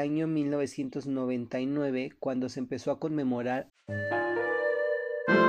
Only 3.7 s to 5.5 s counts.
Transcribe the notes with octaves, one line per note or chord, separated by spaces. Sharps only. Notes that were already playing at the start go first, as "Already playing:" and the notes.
G#2 D5
D#4 F4 G#5
A#4 B4
F3 G3 A3 C5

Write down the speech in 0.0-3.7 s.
año 1999 cuando se empezó a conmemorar